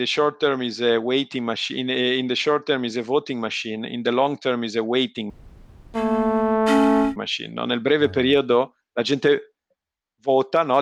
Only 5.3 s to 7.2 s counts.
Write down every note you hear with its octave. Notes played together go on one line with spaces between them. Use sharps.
A3 A#3
C#4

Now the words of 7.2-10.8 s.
machine. No? Nel breve mm. periodo la gente vota, no?